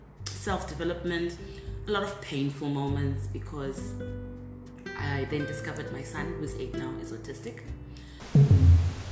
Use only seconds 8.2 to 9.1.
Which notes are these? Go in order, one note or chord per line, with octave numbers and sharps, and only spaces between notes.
C#3
F#2
F2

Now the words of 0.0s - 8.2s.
self-development, a lot of painful moments because I then discovered my son, who's eight now, is autistic,